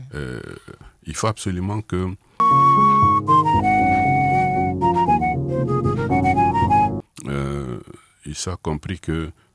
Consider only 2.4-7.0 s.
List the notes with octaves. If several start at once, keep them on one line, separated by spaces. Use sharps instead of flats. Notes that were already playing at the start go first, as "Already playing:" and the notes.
Already playing: F3 A#3 C#6
C#3
G#3
G#2
D#3 C6
A#5
G#1
F#5
F#2
C#3
F#3
F#2
F3 A#5
A#5
D#2 G#5
F#5
C#3
C5
F1
G#4
G#1 G#4
A#4
F#2 F#5
F#5
F3 G#5
A#5
G#1
G#5